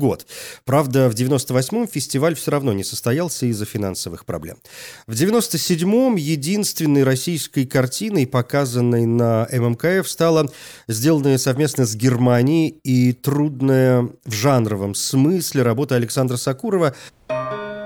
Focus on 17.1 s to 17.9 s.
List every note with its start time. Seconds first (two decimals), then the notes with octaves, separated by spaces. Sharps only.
17.29 C3 D#5
17.51 G#3